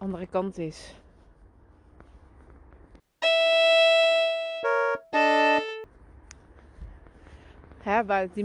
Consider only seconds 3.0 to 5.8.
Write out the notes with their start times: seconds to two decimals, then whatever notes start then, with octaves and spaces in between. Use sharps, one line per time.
3.22 E5
4.64 A#4 C#5
5.14 D4 A4 D#5 A5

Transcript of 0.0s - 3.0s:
andere kant is.